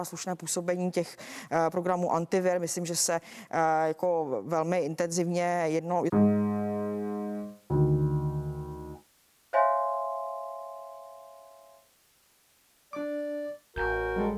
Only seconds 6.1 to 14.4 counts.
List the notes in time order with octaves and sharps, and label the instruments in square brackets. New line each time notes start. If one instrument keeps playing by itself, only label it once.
[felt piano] G#2
D2 D#3
[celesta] C5 C#5 E5 F5 G#5 C6
[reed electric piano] D4 D6 [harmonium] D5
[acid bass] A1 [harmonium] F#4 A#4 [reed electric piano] G#5 G6
[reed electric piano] G3 G#3 A4